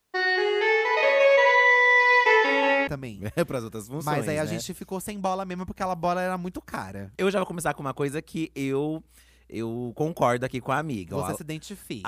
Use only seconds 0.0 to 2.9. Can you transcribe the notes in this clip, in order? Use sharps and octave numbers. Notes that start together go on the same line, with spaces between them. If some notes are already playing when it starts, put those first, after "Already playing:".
F#4
G#4
A4
B4
D#5
C#5
C#5
B4
A4
C#4
C#4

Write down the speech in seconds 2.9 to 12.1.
também. É pras outras funções. Mas aí a né? gente ficou sem bola mesmo, porque aquela bola era muito cara. Eu já vou começar com uma coisa que eu, eu concordo aqui com a amiga. ó. Você se identifica.